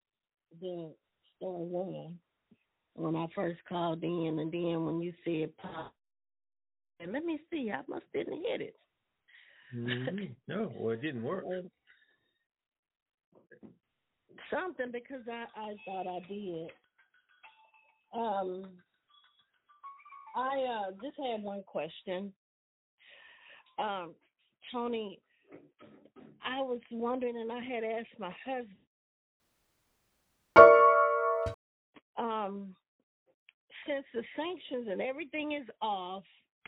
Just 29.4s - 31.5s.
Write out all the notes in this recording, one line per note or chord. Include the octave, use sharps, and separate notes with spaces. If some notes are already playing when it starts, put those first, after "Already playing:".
A#4 D5 E5 C#6 F6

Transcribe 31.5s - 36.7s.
um, since the sanctions and everything is off,